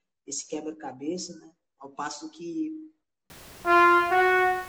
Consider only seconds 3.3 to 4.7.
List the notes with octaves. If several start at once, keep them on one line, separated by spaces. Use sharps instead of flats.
F4
F#4